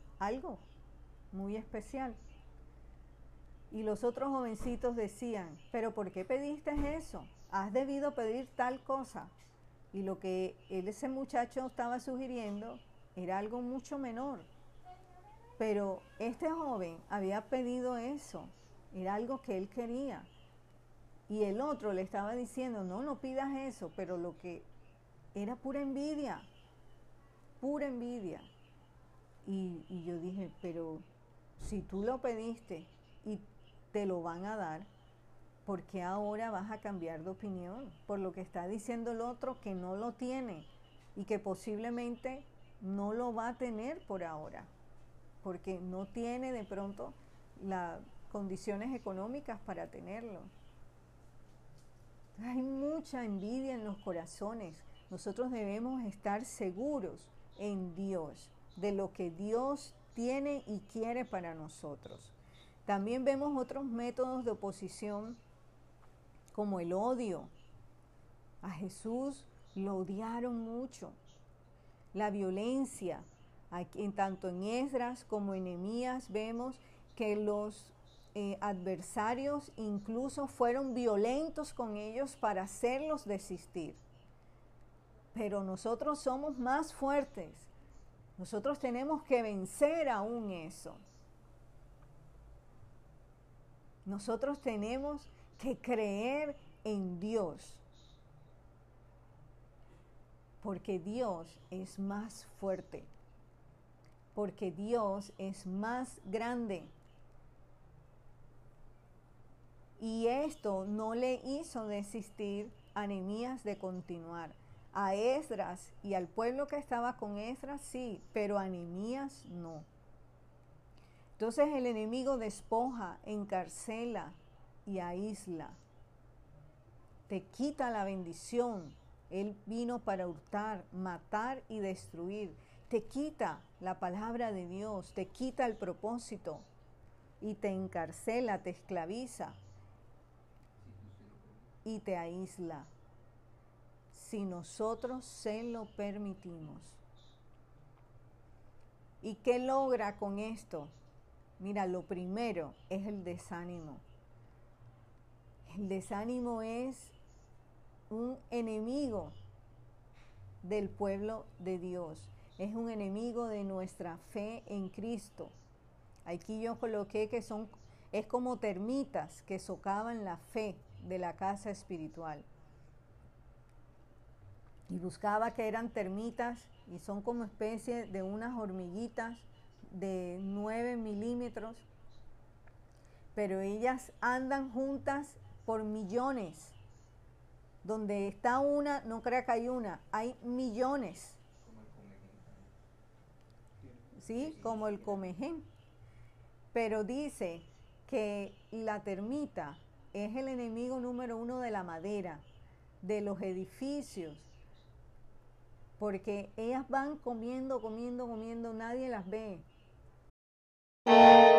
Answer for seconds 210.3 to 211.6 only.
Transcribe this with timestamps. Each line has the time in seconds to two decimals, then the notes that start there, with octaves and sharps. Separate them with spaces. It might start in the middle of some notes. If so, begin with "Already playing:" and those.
211.07 A3 A#3 D#5 G5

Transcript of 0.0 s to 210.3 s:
algo muy especial. Y los otros jovencitos decían, pero ¿por qué pediste eso? Has debido pedir tal cosa. Y lo que él, ese muchacho estaba sugiriendo era algo mucho menor. Pero este joven había pedido eso, era algo que él quería. Y el otro le estaba diciendo, no, no pidas eso, pero lo que era pura envidia, pura envidia. Y, y yo dije, pero si tú lo pediste y te lo van a dar, porque ahora vas a cambiar de opinión por lo que está diciendo el otro que no lo tiene y que posiblemente no lo va a tener por ahora, porque no tiene de pronto las condiciones económicas para tenerlo. Hay mucha envidia en los corazones. Nosotros debemos estar seguros en Dios, de lo que Dios tiene y quiere para nosotros. También vemos otros métodos de oposición como el odio. A Jesús lo odiaron mucho. La violencia, en, tanto en Esdras como en Nehemías vemos que los eh, adversarios incluso fueron violentos con ellos para hacerlos desistir. Pero nosotros somos más fuertes. Nosotros tenemos que vencer aún eso. Nosotros tenemos que creer en Dios. Porque Dios es más fuerte. Porque Dios es más grande. Y esto no le hizo desistir a Nehemías de continuar. A Esdras y al pueblo que estaba con Esdras sí, pero a no. Entonces el enemigo despoja, encarcela y aísla. Te quita la bendición Él vino para hurtar, matar y destruir. Te quita la palabra de Dios, te quita el propósito y te encarcela, te esclaviza y te aísla. Si nosotros se lo permitimos. ¿Y qué logra con esto? Mira, lo primero es el desánimo. El desánimo es un enemigo del pueblo de Dios. Es un enemigo de nuestra fe en Cristo. Aquí yo coloqué que son es como termitas que socavan la fe de la casa espiritual. Y buscaba que eran termitas y son como especie de unas hormiguitas de 9 milímetros, pero ellas andan juntas por millones. Donde está una, no crea que hay una, hay millones. ¿Sí? Como el comején. Pero dice que la termita es el enemigo número uno de la madera, de los edificios, porque ellas van comiendo, comiendo, comiendo, nadie las ve.